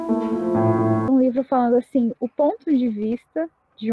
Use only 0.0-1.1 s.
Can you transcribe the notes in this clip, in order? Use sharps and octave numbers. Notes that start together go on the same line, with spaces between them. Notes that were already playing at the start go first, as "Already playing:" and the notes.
Already playing: E4
A3
F3
A2
A2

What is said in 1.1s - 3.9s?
um livro falando assim, o ponto de vista de